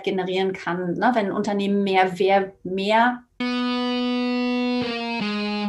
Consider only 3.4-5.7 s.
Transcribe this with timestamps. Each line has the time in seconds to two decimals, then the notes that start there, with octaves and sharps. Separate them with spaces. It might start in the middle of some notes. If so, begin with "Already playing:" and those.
Already playing: B3
4.82 A#3
5.21 G#3